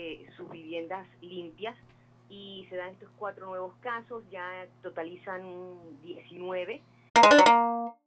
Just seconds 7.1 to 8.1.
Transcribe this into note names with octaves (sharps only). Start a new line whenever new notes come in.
A#3
G#3
D4
F#3
A#3